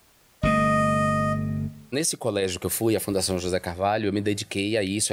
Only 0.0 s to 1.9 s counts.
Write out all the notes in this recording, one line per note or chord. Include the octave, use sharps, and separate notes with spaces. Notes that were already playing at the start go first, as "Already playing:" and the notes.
G1 C3 A3 D#5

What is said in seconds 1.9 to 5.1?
Nesse colégio que eu fui, a Fundação José Carvalho, eu me dediquei a isso.